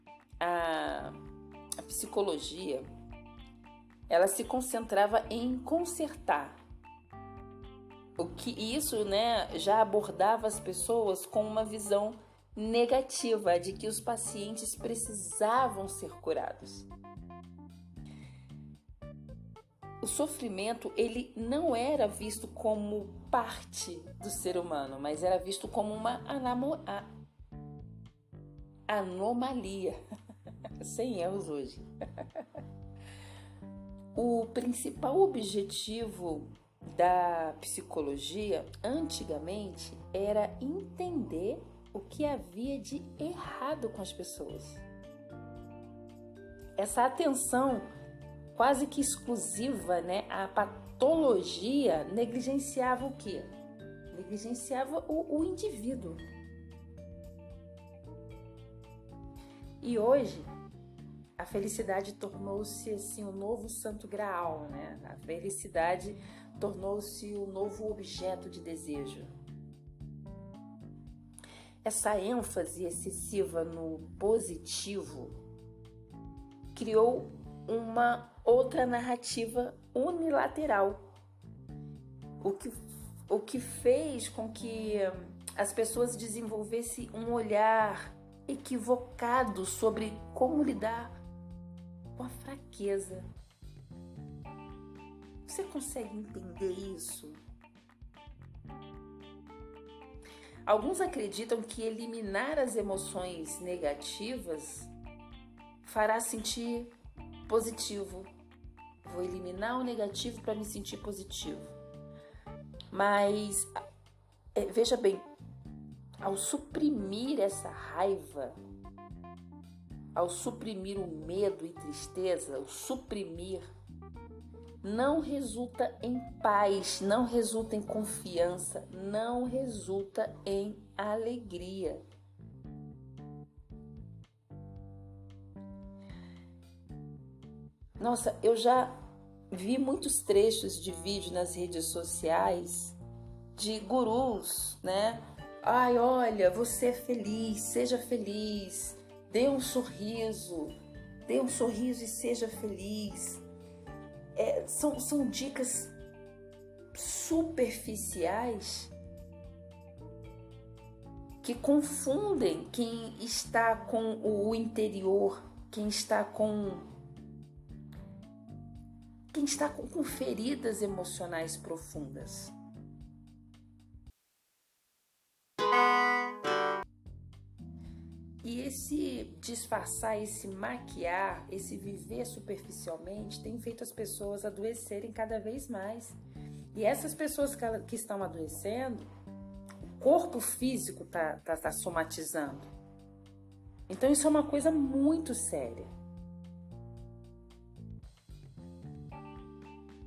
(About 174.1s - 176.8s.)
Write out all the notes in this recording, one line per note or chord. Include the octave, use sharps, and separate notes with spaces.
G#3 B4
B3
D3 G3 F#4